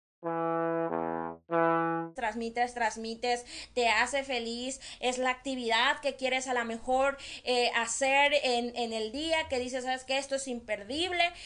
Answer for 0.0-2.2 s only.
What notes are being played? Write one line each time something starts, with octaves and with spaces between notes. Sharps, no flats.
E3
E2
E3